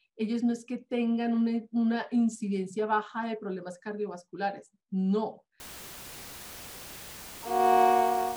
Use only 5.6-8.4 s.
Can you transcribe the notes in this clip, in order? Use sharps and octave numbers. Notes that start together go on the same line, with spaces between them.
A#3 F#4